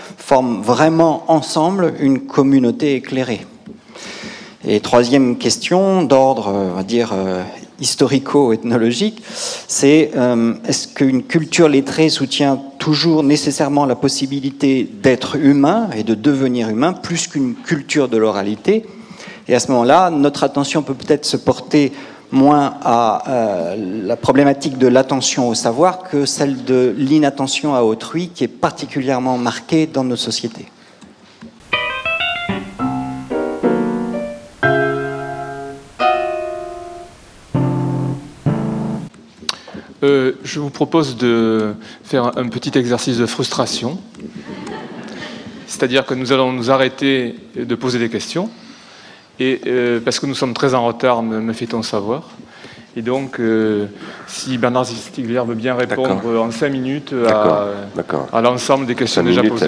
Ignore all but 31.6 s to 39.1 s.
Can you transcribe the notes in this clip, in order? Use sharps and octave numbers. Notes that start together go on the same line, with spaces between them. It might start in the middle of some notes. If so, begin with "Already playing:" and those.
B4 D5 D#5
C5
E5
F5 F#5
F5
G3 G#3 C#4 D4 F#4
C2 E6
B3 D#4 G4 A#4 C#5
D#3 F#3 A#3 B3 A4 B4
D5
C#3 F4 E5 G6
F4 F#4 D#5 E5
C3 F3 D4
C#3 E3 G3 A3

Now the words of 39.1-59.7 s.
Euh, je vous propose de faire un petit exercice de frustration. C'est-à-dire que nous allons nous arrêter de poser des questions, et, euh, parce que nous sommes très en retard, me, fait-on savoir. Et donc, euh, si Bernard Stiegler veut bien répondre en cinq minutes à, l'ensemble des questions déjà posées.